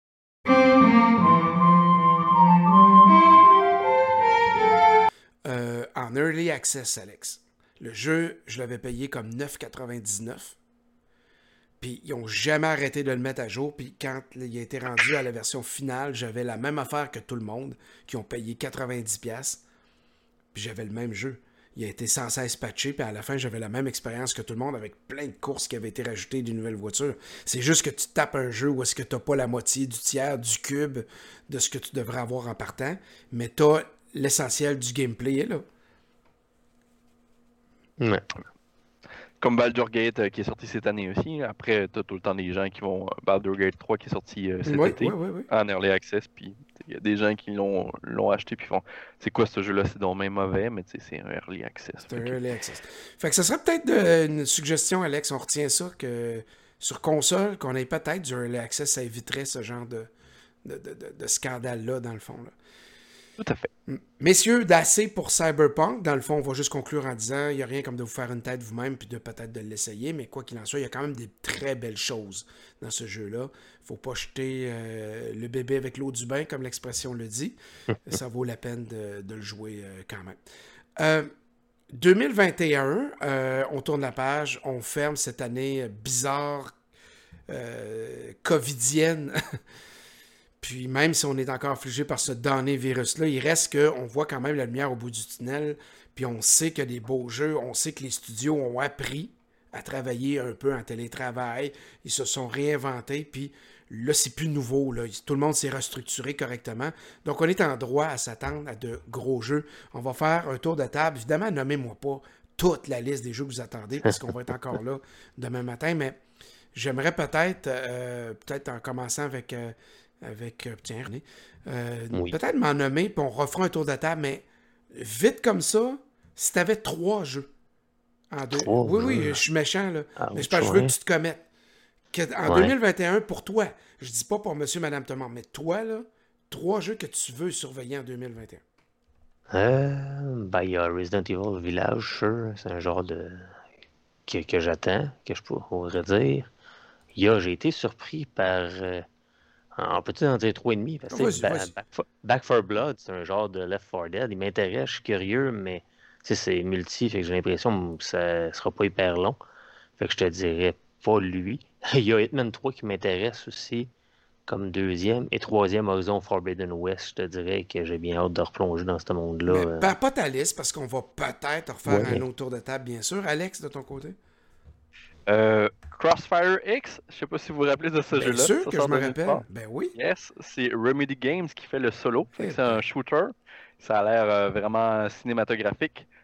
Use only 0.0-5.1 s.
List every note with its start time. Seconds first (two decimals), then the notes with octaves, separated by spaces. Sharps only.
0.46 C4 D6
0.84 A#3
1.21 E3 C6
1.41 D6
1.58 F3 C6
1.96 E3
2.16 D6
2.25 C6
2.33 F3 A#5
2.46 A5
2.65 D6
2.71 G3 C6
2.89 C6
3.08 E4 C6
3.46 G4
3.60 F5
3.72 G5
3.83 C5 A5
4.21 A#4
4.58 A4 G5
4.70 F5
4.82 G5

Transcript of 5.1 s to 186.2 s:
euh, en Early Access, Alex. Le jeu, je l'avais payé comme 9,99. Puis ils n'ont jamais arrêté de le mettre à jour. Puis quand il a été rendu à la version finale, j'avais la même affaire que tout le monde, qui ont payé 90$. Puis j'avais le même jeu. Il a été sans cesse patché, puis à la fin, j'avais la même expérience que tout le monde avec plein de courses qui avaient été rajoutées d'une nouvelle voiture. C'est juste que tu tapes un jeu où est-ce que tu n'as pas la moitié du tiers, du cube de ce que tu devrais avoir en partant, mais tu as l'essentiel du gameplay là. Ouais comme Baldur Gate euh, qui est sorti cette année aussi. Après, t'as tout le temps des gens qui vont. Euh, Baldur Gate 3 qui est sorti euh, cet été en Early Access, puis Il y a des gens qui l'ont acheté puis font c'est quoi ce jeu-là, c'est donc même mauvais, mais c'est un early access. C'est un early access. Fait que ça serait peut-être une suggestion, Alex, on retient ça, que sur console, qu'on ait peut-être du early access, ça éviterait ce genre de, de, de, de scandale-là, dans le fond. Là. Tout à fait. Messieurs, d'assez pour Cyberpunk. Dans le fond, on va juste conclure en disant il n'y a rien comme de vous faire une tête vous-même puis de peut-être de l'essayer, mais quoi qu'il en soit, il y a quand même des très belles choses dans ce jeu-là. faut pas jeter euh, le bébé avec l'eau du bain, comme l'expression le dit. Ça vaut la peine de, le jouer euh, quand même. 2021, euh, on tourne la page, on ferme cette année bizarre, covidienne. Puis même si on est encore affligé par ce damné virus-là, il reste qu'on voit quand même la lumière au bout du tunnel. Puis on sait qu'il y a des beaux jeux, on sait que les studios ont appris à travailler un peu en télétravail. Ils se sont réinventés, puis là, c'est plus nouveau. Là. Tout le monde s'est restructuré correctement. Donc, on est en droit à s'attendre à de gros jeux. On va faire un tour de table. Évidemment, nommez-moi pas toute la liste des jeux que vous attendez, parce qu'on va être encore là demain matin, mais j'aimerais peut-être, euh, peut-être en commençant avec euh, avec. Euh, tiens, René. Euh, peut-être m'en nommer, puis on refera un tour de table, mais vite comme ça, si t'avais trois jeux. En deux. oui, oui, je suis méchant, là. Ah, mais je, je veux que tu te commettes. en 2021, pour toi, je dis pas pour monsieur, madame, tout mais toi, là, trois jeux que tu veux surveiller en 2021. Euh, ben, il y a Resident Evil Village, sure. C'est un genre de. que, que j'attends, que je pourrais dire. Il y a, j'ai été surpris par on peut-tu en dire 3,5? Parce que Back, for Blood, c'est un genre de Left 4 Dead. Il m'intéresse, je suis curieux, mais c'est multi, fait que j'ai l'impression que ça sera pas hyper long. Fait que je te dirais pas lui. Il y a Hitman 3 qui m'intéresse aussi comme deuxième. Et troisième, Horizon Forbidden West, je te dirais que j'ai bien hâte de replonger dans ce monde-là. Mais, pas ta liste, parce qu'on va peut-être refaire un autre tour de table, bien sûr. Alex, de ton côté? Euh, Crossfire X, je sais pas si vous vous rappelez de ce jeu-là. Bien sûr que je me rappelle. Ben oui. Yes, c'est Remedy Games qui fait le solo. C'est un shooter. Ça a l'air euh, vraiment cinématographique.